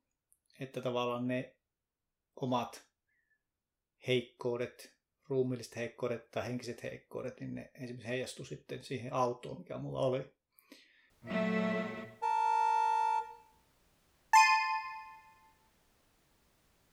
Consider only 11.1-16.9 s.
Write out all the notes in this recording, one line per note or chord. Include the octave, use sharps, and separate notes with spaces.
A#2 F#3 A3 E5
A#4 A5
A5 C6 D#7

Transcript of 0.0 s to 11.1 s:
että tavallaan ne omat heikkoudet, ruumilliset heikkoudet tai henkiset heikkoudet, niin ne esimerkiksi heijastui sitten siihen autoon, mikä mulla oli.